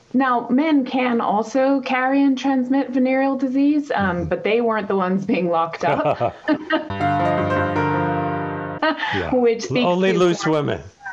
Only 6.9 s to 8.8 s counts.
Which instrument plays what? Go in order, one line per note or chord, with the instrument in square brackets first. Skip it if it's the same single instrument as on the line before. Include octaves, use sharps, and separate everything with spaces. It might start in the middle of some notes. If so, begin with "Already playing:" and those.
Already playing: [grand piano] G2
D3 F5
F3
D#5
G2
C5
G2
D3 A#4
F3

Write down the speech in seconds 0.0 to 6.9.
Now, men can also carry and transmit venereal disease, um, mm-hmm. but they weren't the ones being locked up.